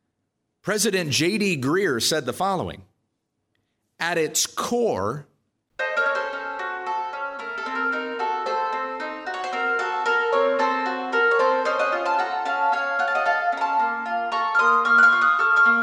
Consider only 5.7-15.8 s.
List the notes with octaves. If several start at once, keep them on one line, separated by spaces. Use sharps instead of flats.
A4 C5 D#5
A#4 C#5
C#4
A4 C5
C#4
F#4
A4
C#4
A3 A#4
A4
C4
A#4
D#4 A#4
F#4 A4
A3 A4 C5
C4
D#4
F#4
C#5
C5
C4 A#4
F#4 A4
A4 A#4
C4 A#4 C#5
C4 A4 C5
F#4
A4 A#4
C#5
C4 A4 C5
C#4 C5 D#5
D#5 F#5
F4
A5 C6
A4 F#5 A#5
C#4 F5 A5
C#4 C#5 F5
F4 F#5
A5
D#5 F#5
A4 F5 A5
C#4 A#5
A5 C6
A#3
F4
A4 A#5 C#6
F6
A#3 C6 D#6
A#3 C#6 F6
F#6
C#6 F6
F4
D#6 F#6
A4 C#6 F6
C#6 F6
A#3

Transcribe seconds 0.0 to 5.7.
President J.D. Greear said the following At its core,